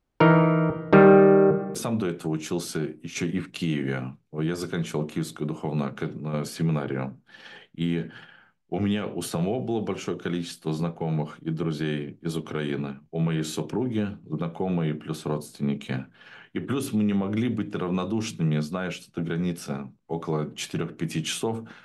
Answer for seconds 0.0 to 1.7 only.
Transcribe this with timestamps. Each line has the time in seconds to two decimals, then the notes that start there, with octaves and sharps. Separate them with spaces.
0.20 E3 D#4 A#4
0.93 D#3 G3